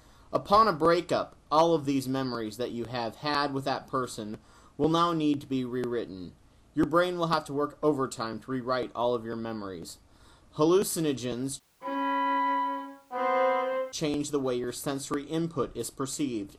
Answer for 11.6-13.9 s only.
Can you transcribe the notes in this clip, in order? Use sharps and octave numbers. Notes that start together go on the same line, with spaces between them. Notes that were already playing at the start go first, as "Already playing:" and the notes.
C#4 B5
B3 C4 C5